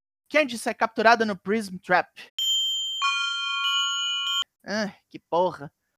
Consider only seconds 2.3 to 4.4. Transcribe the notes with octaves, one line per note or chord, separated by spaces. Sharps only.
G7
C#6 F6
F#7
G7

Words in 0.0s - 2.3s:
Candice é capturada no Prism Trap.